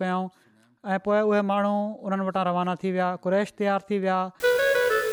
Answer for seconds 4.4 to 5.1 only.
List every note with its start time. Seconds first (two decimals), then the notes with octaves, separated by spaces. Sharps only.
4.43 B4
4.59 C#5
4.75 B4
4.90 A4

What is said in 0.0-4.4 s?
कयऊं ऐं पोइ उहे माण्हू उन्हनि वटां रवाना थी विया क़्रैश तयारु थी विया